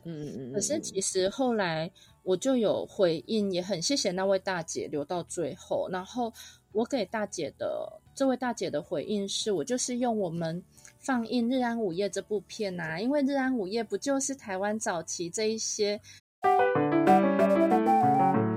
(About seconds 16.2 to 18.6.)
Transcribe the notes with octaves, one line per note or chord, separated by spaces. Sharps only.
G4 F#5
B4
D3
E4
G3 F#5
C#4
G3 E5
D5
E4 E5
A3 F#5
A3 G5
C#3 F#5
F#3 G5
A2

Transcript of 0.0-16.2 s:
嗯嗯。嗯，可是其实后来我就有回应，也很谢谢那位大姐留到最后。然后我给大姐的这位大姐的回应是，我就是用我们放映《日安午夜》这部片啊，因为《日安午夜》不就是台湾早期这一些